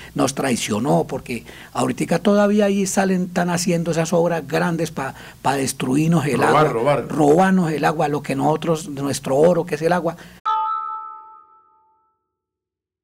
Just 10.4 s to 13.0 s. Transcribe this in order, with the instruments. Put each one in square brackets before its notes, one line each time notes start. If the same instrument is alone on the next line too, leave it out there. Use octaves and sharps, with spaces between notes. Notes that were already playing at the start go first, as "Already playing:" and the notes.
[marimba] A5 D#6 E6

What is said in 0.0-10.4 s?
nos traicionó, porque ahorita todavía ahí salen, están haciendo esas obras grandes para destruirnos el agua, robar. robarnos el agua, lo que nosotros, nuestro oro, que es el agua,